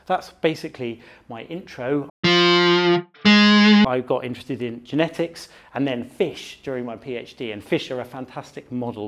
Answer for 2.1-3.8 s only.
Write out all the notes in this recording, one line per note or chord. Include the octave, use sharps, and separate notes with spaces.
F3
G#3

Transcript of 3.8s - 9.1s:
I got interested in genetics and then fish during my PhD. And fish are a fantastic model